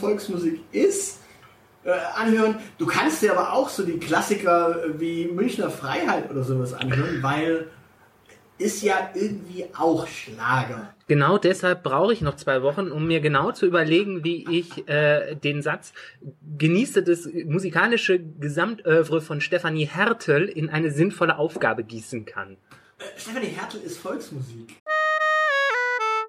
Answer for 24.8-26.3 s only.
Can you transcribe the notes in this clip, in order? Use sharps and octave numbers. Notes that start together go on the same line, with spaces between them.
D#5
D#5
C#5
A4
B4
A4